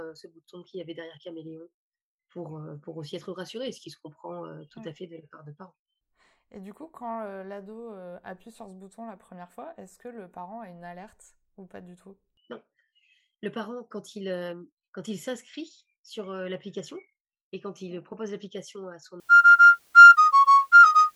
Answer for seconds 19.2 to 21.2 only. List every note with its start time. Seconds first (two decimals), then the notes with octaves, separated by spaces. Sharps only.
19.30 F6
19.44 F6
19.59 F6
19.96 F6
20.17 D#6
20.32 C#6
20.47 C#6
20.73 F6
20.84 D#6
20.95 D#6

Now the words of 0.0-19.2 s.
euh, ce bouton, qui y avait derrière Caméléon, pour, euh, pour aussi être rassuré, ce qui se comprend tout à fait de la part de parents. Et du coup, quand l'ado appuie sur ce bouton la première fois, est-ce que le parent a une alerte ou pas du tout? Non. Le parent, quand il, quand il s'inscrit sur l'application et quand il propose l'application à son